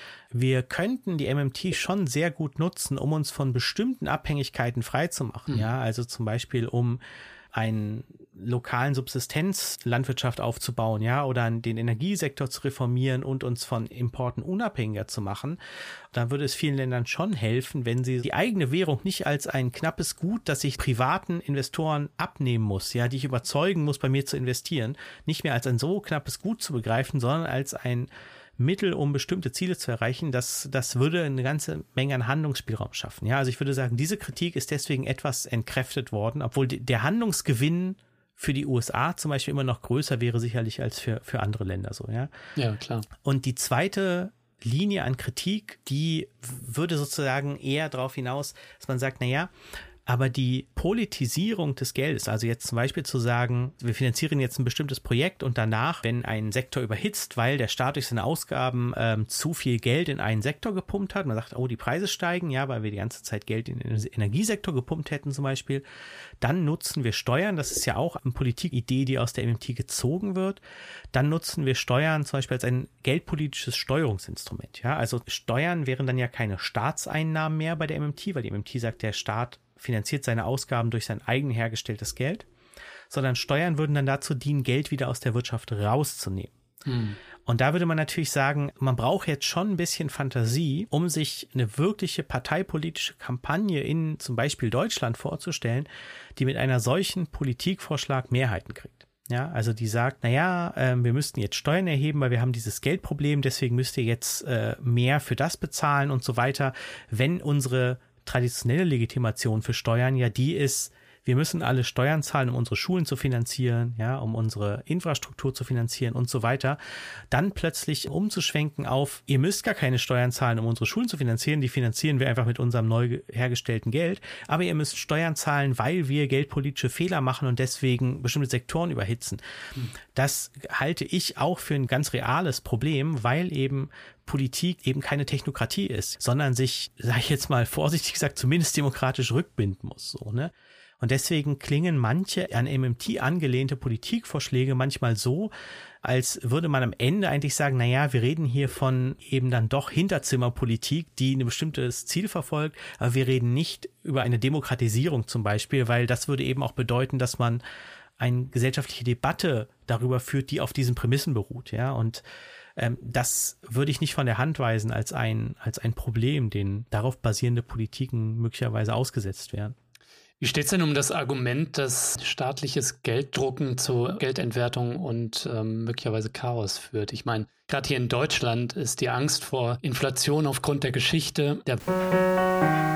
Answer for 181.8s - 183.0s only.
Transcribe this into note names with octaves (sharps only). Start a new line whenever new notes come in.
F#3
F#3
F#4
D#3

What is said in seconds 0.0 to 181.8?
wir könnten die MMT schon sehr gut nutzen, um uns von bestimmten Abhängigkeiten freizumachen. Mhm. Ja, also zum Beispiel um einen lokalen Subsistenzlandwirtschaft aufzubauen, ja, oder den Energiesektor zu reformieren und uns von Importen unabhängiger zu machen, da würde es vielen Ländern schon helfen, wenn sie die eigene Währung nicht als ein knappes Gut, das sich privaten Investoren abnehmen muss, ja, die ich überzeugen muss, bei mir zu investieren, nicht mehr als ein so knappes Gut zu begreifen, sondern als ein Mittel, um bestimmte Ziele zu erreichen, das, das würde eine ganze Menge an Handlungsspielraum schaffen. Ja, also ich würde sagen, diese Kritik ist deswegen etwas entkräftet worden, obwohl der Handlungsgewinn für die USA zum Beispiel immer noch größer wäre sicherlich als für, für andere Länder so, ja. Ja, klar. Und die zweite Linie an Kritik, die würde sozusagen eher darauf hinaus, dass man sagt, na ja, aber die Politisierung des Geldes, also jetzt zum Beispiel zu sagen, wir finanzieren jetzt ein bestimmtes Projekt und danach, wenn ein Sektor überhitzt, weil der Staat durch seine Ausgaben ähm, zu viel Geld in einen Sektor gepumpt hat, man sagt, oh, die Preise steigen, ja, weil wir die ganze Zeit Geld in den Energiesektor gepumpt hätten zum Beispiel, dann nutzen wir Steuern, das ist ja auch eine Politikidee, die aus der MMT gezogen wird, dann nutzen wir Steuern zum Beispiel als ein geldpolitisches Steuerungsinstrument, ja, also Steuern wären dann ja keine Staatseinnahmen mehr bei der MMT, weil die MMT sagt, der Staat finanziert seine Ausgaben durch sein eigen hergestelltes Geld, sondern Steuern würden dann dazu dienen, Geld wieder aus der Wirtschaft rauszunehmen. Hm. Und da würde man natürlich sagen, man braucht jetzt schon ein bisschen Fantasie, um sich eine wirkliche parteipolitische Kampagne in zum Beispiel Deutschland vorzustellen, die mit einer solchen Politikvorschlag Mehrheiten kriegt. Ja, also die sagt, na ja, äh, wir müssten jetzt Steuern erheben, weil wir haben dieses Geldproblem, deswegen müsst ihr jetzt äh, mehr für das bezahlen und so weiter, wenn unsere traditionelle Legitimation für Steuern ja die ist, wir müssen alle Steuern zahlen, um unsere Schulen zu finanzieren, ja, um unsere Infrastruktur zu finanzieren und so weiter, dann plötzlich umzuschwenken auf, ihr müsst gar keine Steuern zahlen, um unsere Schulen zu finanzieren, die finanzieren wir einfach mit unserem neu hergestellten Geld, aber ihr müsst Steuern zahlen, weil wir geldpolitische Fehler machen und deswegen bestimmte Sektoren überhitzen. Das halte ich auch für ein ganz reales Problem, weil eben Politik eben keine Technokratie ist, sondern sich, sage ich jetzt mal vorsichtig gesagt, zumindest demokratisch rückbinden muss. So, ne? Und deswegen klingen manche an MMT angelehnte Politikvorschläge manchmal so, als würde man am Ende eigentlich sagen, na ja, wir reden hier von eben dann doch Hinterzimmerpolitik, die ein bestimmtes Ziel verfolgt, aber wir reden nicht über eine Demokratisierung zum Beispiel, weil das würde eben auch bedeuten, dass man eine gesellschaftliche Debatte darüber führt, die auf diesen Prämissen beruht, ja, und ähm, das würde ich nicht von der Hand weisen als ein, als ein Problem, den darauf basierende Politiken möglicherweise ausgesetzt werden. Wie steht es denn um das Argument, dass staatliches Gelddrucken zu Geldentwertung und ähm, möglicherweise Chaos führt? Ich meine, gerade hier in Deutschland ist die Angst vor Inflation aufgrund der Geschichte der